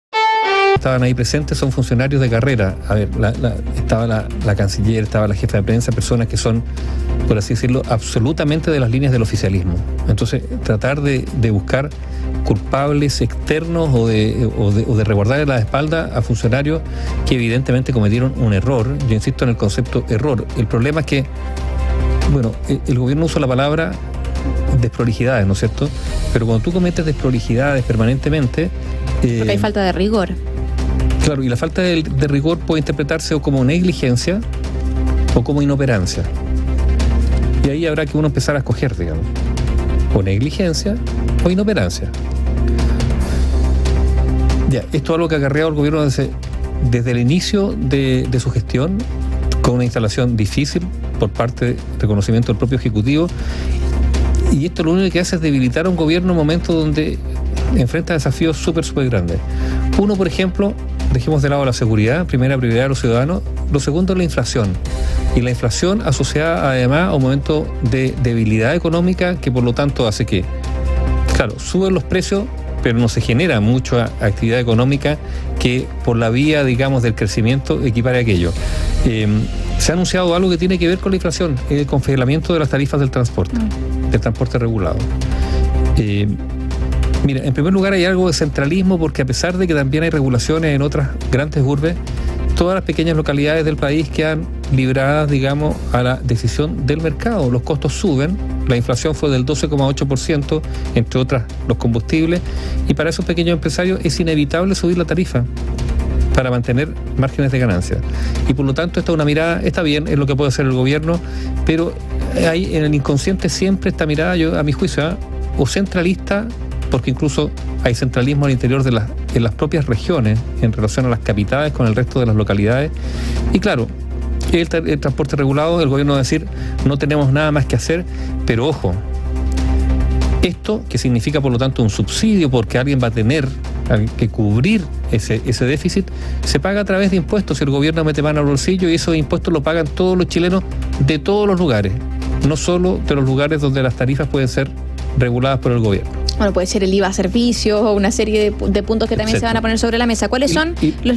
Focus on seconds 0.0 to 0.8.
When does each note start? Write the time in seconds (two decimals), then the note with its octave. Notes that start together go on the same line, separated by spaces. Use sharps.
0.13 A4
0.45 G4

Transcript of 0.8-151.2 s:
estaban ahí presentes son funcionarios de carrera. A ver, estaba la, canciller, estaba la jefa de prensa, personas que son, por así decirlo, absolutamente de las líneas del oficialismo. Entonces, tratar de, buscar culpables externos o de, o de, de la espalda a funcionarios que evidentemente cometieron un error. Yo insisto en el concepto error. El problema es que, bueno, el gobierno usa la palabra desprolijidades, ¿no es cierto? Pero cuando tú cometes desprolijidades permanentemente... Eh, Porque hay falta de rigor. Claro, y la falta de, rigor puede interpretarse o como negligencia o como inoperancia. Y ahí habrá que uno empezar a escoger, digamos, o negligencia o inoperancia. Ya, esto es algo que ha acarreado el gobierno desde, desde el inicio de, de su gestión, con una instalación difícil por parte de reconocimiento del propio Ejecutivo y esto lo único que hace es debilitar a un gobierno en un momento donde enfrenta desafíos súper, súper grandes. Uno, por ejemplo, dejemos de lado la seguridad, primera prioridad de los ciudadanos. Lo segundo es la inflación. Y la inflación asociada además a un momento de debilidad económica que por lo tanto hace que, claro, suben los precios, pero no se genera mucha actividad económica que por la vía, digamos, del crecimiento equipare aquello. Eh, se ha anunciado algo que tiene que ver con la inflación, el congelamiento de las tarifas del transporte, mm. del transporte regulado. Eh, mira, en primer lugar hay algo de centralismo porque a pesar de que también hay regulaciones en otras grandes urbes, todas las pequeñas localidades del país quedan libradas, digamos, a la decisión del mercado. Los costos suben, la inflación fue del 12,8%, entre otras los combustibles, y para esos pequeños empresarios es inevitable subir la tarifa para mantener márgenes de ganancia. Y por lo tanto, esta es una mirada, está bien, es lo que puede hacer el gobierno, pero hay en el inconsciente siempre esta mirada, yo a mi juicio, ¿ah? o centralista, porque incluso hay centralismo al interior de las, en las propias regiones en relación a las capitales con el resto de las localidades. Y claro, el, el transporte regulado, el gobierno va a decir, no tenemos nada más que hacer, pero ojo, esto, que significa por lo tanto un subsidio porque alguien va a tener que cubrir ese, ese déficit, se paga a través de impuestos. El gobierno mete mano al bolsillo y esos impuestos lo pagan todos los chilenos de todos los lugares, no solo de los lugares donde las tarifas pueden ser reguladas por el gobierno bueno, puede ser el IVA a servicios o una serie de, puntos que también se van a poner sobre la mesa. ¿Cuáles son los